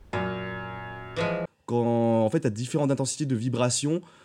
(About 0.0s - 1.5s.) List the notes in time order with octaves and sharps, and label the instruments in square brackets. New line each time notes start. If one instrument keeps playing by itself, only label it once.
[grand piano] F#2 [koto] A#2
[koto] E3 F3 G#3